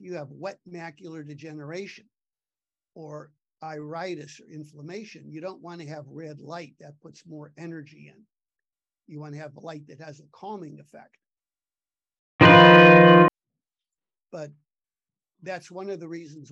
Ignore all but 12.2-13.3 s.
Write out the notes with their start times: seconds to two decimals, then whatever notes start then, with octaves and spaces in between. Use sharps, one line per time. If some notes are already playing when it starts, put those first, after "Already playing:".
12.41 D#3 F3 D#4 F4 B4